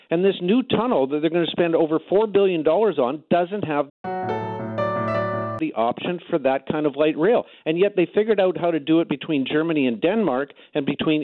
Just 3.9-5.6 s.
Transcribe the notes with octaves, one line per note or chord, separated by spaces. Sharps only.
F#3 F#4
A2
A4
F#3
A2
F#3 D5
A2
E5
F#3 D5
A2